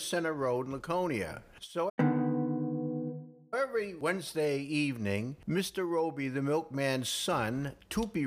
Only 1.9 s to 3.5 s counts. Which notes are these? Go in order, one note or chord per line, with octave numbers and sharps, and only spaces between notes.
D3 D#3 B3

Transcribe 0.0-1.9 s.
Center Road in Laconia. So